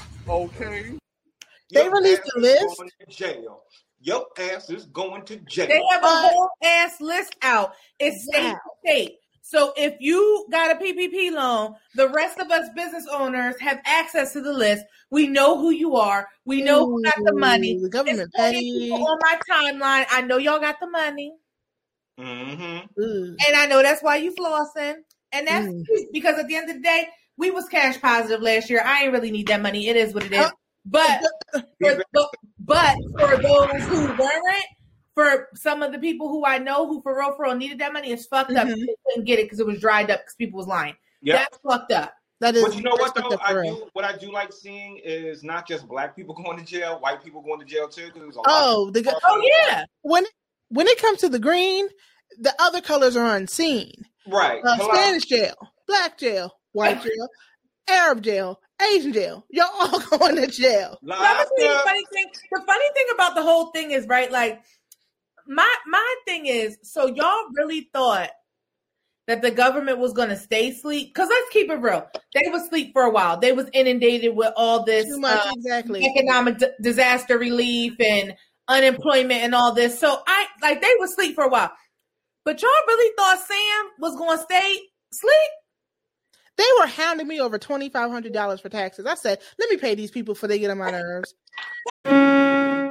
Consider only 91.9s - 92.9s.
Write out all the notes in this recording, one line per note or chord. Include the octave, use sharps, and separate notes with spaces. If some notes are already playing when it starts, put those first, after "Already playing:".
C#4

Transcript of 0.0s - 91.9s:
okay. They released the list. jail. Your ass is going to jail. They have a whole ass list out. It's state state. So if you got a PPP loan, the rest of us business owners have access to the list. We know who you are. We know Ooh, who got the money. The government paid. On my timeline, I know y'all got the money. Mm-hmm. And I know that's why you flossing. And that's mm. because at the end of the day, we was cash positive last year. I ain't really need that money. It is what it is. But for, but for those who weren't, for some of the people who I know who for real for real needed that money, it's fucked mm-hmm. up. They couldn't get it because it was dried up because people was lying. Yep. That's fucked up. That is. But you know what though? I do, what I do like seeing is not just black people going to jail, white people going to jail too. Because oh, the oh yeah. When when it comes to the green, the other colors are unseen. Right. Uh, Spanish jail, black jail, white jail, Arab jail, Asian jail. Y'all all going to jail. the funny thing. The funny thing about the whole thing is right, like my my thing is, so y'all really thought that the government was going to stay asleep? Because let's keep it real, they was asleep for a while. They was inundated with all this Too much, uh, exactly economic d- disaster relief and unemployment and all this. So I like they was asleep for a while. But y'all really thought Sam was going to stay asleep? They were hounding me over twenty five hundred dollars for taxes. I said, "Let me pay these people before they get on my nerves."